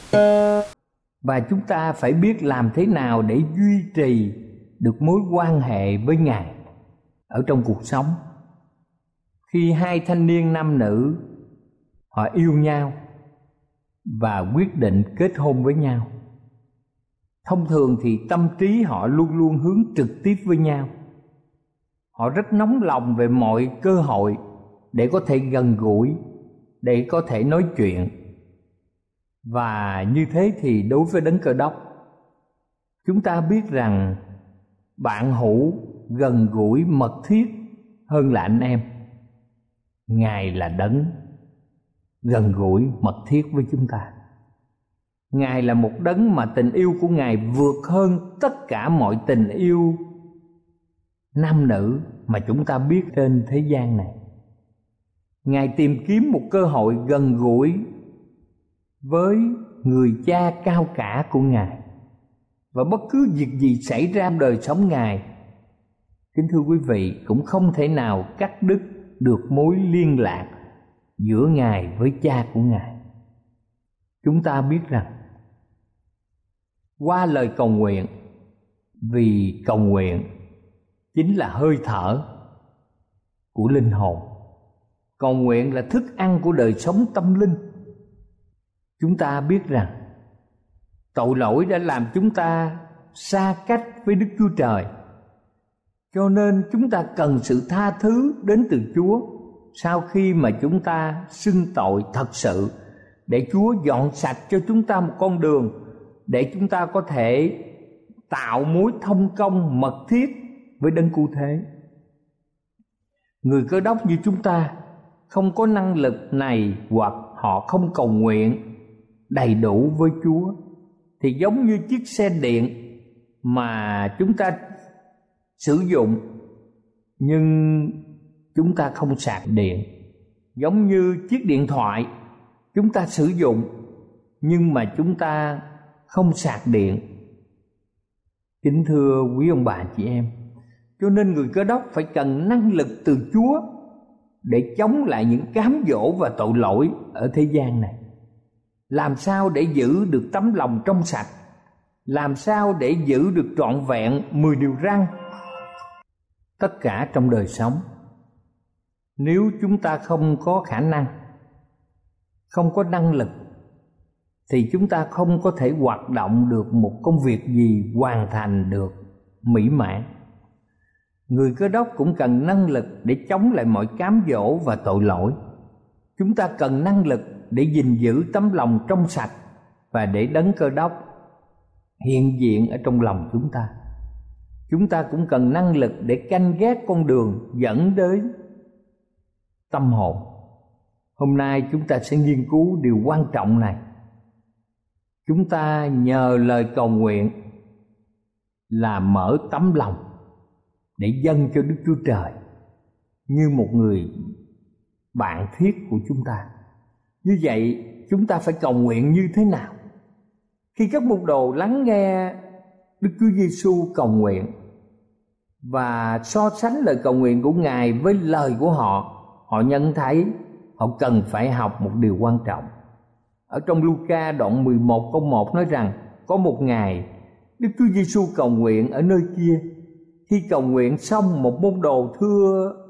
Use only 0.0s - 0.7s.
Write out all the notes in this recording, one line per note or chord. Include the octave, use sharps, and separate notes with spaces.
G#3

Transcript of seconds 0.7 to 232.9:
và chúng ta phải biết làm thế nào để duy trì được mối quan hệ với ngài ở trong cuộc sống. Khi hai thanh niên nam nữ, họ yêu nhau và quyết định kết hôn với nhau, thông thường thì tâm trí họ luôn luôn hướng trực tiếp với nhau. Họ rất nóng lòng về mọi cơ hội để có thể gần gũi, để có thể nói chuyện và như thế thì đối với đấng cơ đốc, chúng ta biết rằng bạn hữu gần gũi, mật thiết hơn là anh em. Ngài là đấng gần gũi, mật thiết với chúng ta. Ngài là một đấng mà tình yêu của ngài vượt hơn tất cả mọi tình yêu nam nữ mà chúng ta biết trên thế gian này. Ngài tìm kiếm một cơ hội gần gũi với người cha cao cả của ngài. Và bất cứ việc gì xảy ra trong đời sống ngài, kính thưa quý vị, cũng không thể nào cắt đứt được mối liên lạc giữa ngài với cha của ngài. Chúng ta biết rằng, qua lời cầu nguyện, vì cầu nguyện chính là hơi thở của linh hồn. Cầu nguyện là thức ăn của đời sống tâm linh chúng ta biết rằng tội lỗi đã làm chúng ta xa cách với đức chúa trời. Cho nên chúng ta cần sự tha thứ đến từ chúa sau khi mà chúng ta xưng tội thật sự, để chúa dọn sạch cho chúng ta một con đường để chúng ta có thể tạo mối thông công mật thiết với đấng cứu thế. Người cơ đốc như chúng ta không có năng lực này hoặc họ không cầu nguyện đầy đủ với chúa. Thì giống như chiếc xe điện mà chúng ta sử dụng, nhưng chúng ta không sạc điện. Giống như chiếc điện thoại chúng ta sử dụng, nhưng mà chúng ta không sạc điện. Kính thưa quý ông bà chị em, cho nên người cơ đốc phải cần năng lực từ chúa để chống lại những cám dỗ và tội lỗi ở thế gian này làm sao để giữ được tấm lòng trong sạch? Làm sao để giữ được trọn vẹn mười điều răn? Tất cả trong đời sống. Nếu chúng ta không có khả năng, không có năng lực, thì chúng ta không có thể hoạt động được một công việc gì hoàn thành được mỹ mãn. Người cơ đốc cũng cần năng lực để chống lại mọi cám dỗ và tội lỗi. Chúng ta cần năng lực để gìn giữ tấm lòng trong sạch và để đấng cơ đốc hiện diện ở trong lòng chúng ta. Chúng ta cũng cần năng lực để canh gác con đường dẫn đến tâm hồn. Hôm nay chúng ta sẽ nghiên cứu điều quan trọng này. Chúng ta nhờ lời cầu nguyện là mở tấm lòng để dâng cho Đức Chúa Trời như một người bạn thiết của chúng ta. Như vậy chúng ta phải cầu nguyện như thế nào? Khi các môn đồ lắng nghe Đức Chúa Giêsu cầu nguyện và so sánh lời cầu nguyện của Ngài với lời của họ, họ nhận thấy họ cần phải học một điều quan trọng. Ở trong Luca đoạn 11 câu 1 nói rằng có một ngày Đức Chúa Giêsu cầu nguyện ở nơi kia. Khi cầu nguyện xong một môn đồ thưa